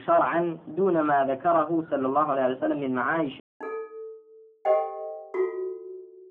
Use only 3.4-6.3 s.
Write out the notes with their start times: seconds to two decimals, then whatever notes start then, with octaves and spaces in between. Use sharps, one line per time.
3.61 D#4 A4
4.65 G4 A4 C5 D#5 F#5 G5
5.34 F4 F#4 A4